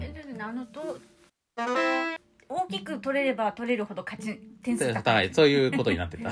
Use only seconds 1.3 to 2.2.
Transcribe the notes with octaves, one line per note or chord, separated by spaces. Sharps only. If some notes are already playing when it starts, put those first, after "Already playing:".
A#3
B3
C4 E4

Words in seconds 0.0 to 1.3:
ですね、あのと